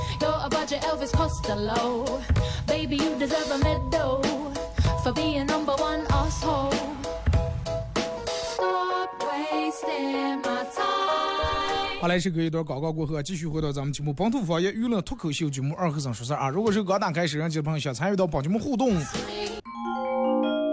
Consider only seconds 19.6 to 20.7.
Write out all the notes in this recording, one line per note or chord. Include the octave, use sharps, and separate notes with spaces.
A#3 C6
G#5
F4 G5
C5
A#3
D4
F4 D#5